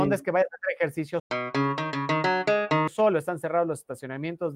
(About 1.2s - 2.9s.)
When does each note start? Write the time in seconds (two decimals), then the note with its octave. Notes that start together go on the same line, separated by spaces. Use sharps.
1.31 B2
1.54 C#3
1.78 D#3
1.93 C#3
2.09 D#3
2.24 F#3
2.47 G#3
2.71 D#3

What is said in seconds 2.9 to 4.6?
solo. Están cerrados los estacionamientos